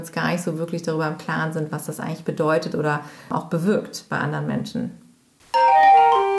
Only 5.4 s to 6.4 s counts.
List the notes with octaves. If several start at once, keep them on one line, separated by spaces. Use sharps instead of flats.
C5 A#5
G5
D#5
G5
A#4 A#5
A#4 C6
G4